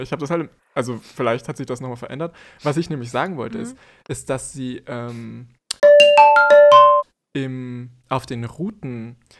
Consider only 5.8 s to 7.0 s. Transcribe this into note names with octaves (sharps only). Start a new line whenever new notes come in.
D5
F7
A5
F6
D5
C6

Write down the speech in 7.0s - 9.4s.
im, auf den Routen